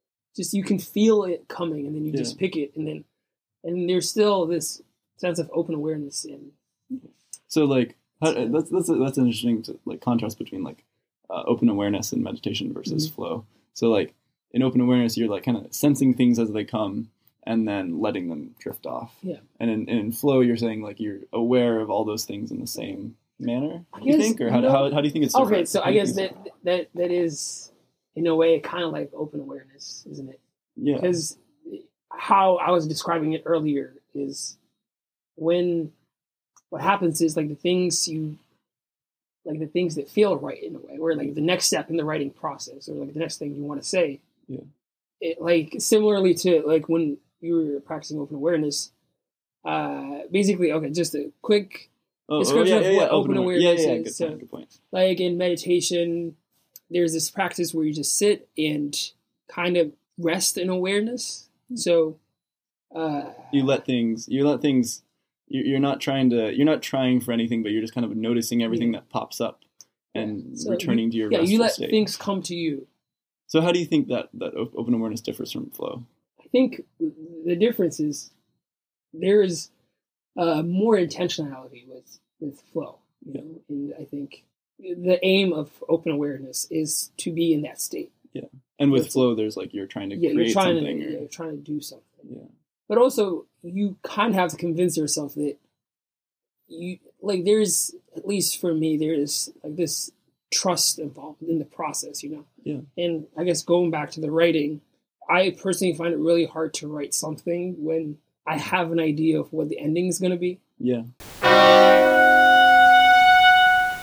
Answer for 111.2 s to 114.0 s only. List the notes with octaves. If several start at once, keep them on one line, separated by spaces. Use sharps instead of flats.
G3 C4 D#4 F4 F#4
F#5